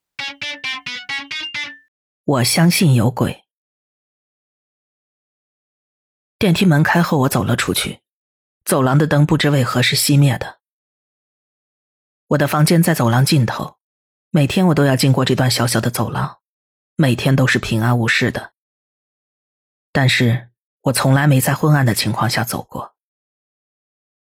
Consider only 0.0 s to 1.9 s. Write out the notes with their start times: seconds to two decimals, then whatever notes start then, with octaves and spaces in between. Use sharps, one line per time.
0.20 C#4
0.43 D4
0.65 C4
0.87 B3
1.10 C#4
1.32 D#4
1.55 D4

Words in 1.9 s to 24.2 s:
我相信有鬼。电梯门开后，我走了出去，走廊的灯不知为何是熄灭的。我的房间在走廊尽头，每天我都要经过这段小小的走廊。每天都是平安无事的，但是我从来没在昏暗的情况下走过。